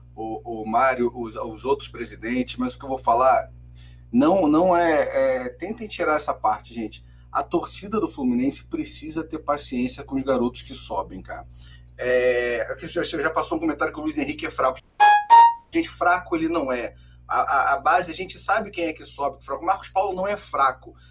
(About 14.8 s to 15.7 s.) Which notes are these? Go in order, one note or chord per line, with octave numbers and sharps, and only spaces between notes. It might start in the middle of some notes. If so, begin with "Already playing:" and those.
G#5
A#5